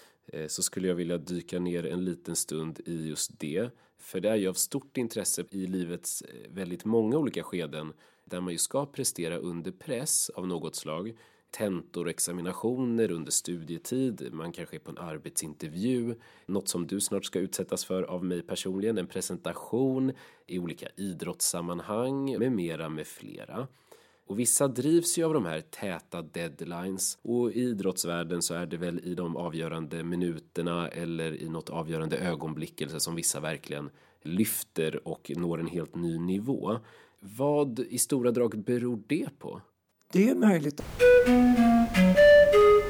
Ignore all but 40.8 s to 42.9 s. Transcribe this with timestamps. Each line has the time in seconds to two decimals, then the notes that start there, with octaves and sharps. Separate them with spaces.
41.00 B4
41.26 B3
41.55 A#3
41.95 F#3
42.16 D5
42.52 G#4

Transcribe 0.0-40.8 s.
eh, så skulle jag vilja dyka ner en liten stund i just det. För det är ju av stort intresse i livets eh, väldigt många olika skeden där man ju ska prestera under press av något slag. Tentor och examinationer under studietid, man kanske är på en arbetsintervju, något som du snart ska utsättas för av mig personligen, en presentation i olika idrottssammanhang med mera med flera. Och vissa drivs ju av de här täta deadlines och i idrottsvärlden så är det väl i de avgörande minuterna eller i något avgörande ögonblickelse som vissa verkligen lyfter och når en helt ny nivå. Vad i stora drag beror det på? Det är möjligt.